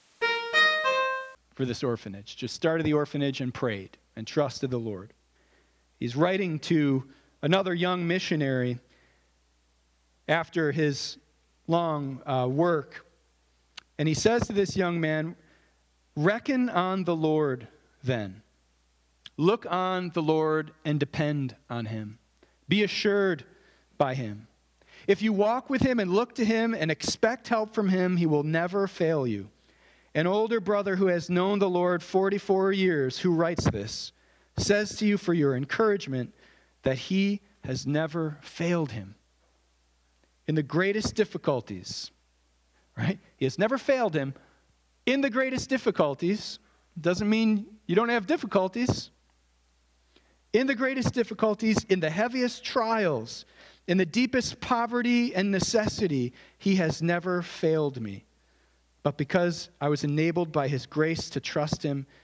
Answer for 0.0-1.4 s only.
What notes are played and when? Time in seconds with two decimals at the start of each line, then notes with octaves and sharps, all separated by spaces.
0.22 A#4
0.54 D#5
0.84 C5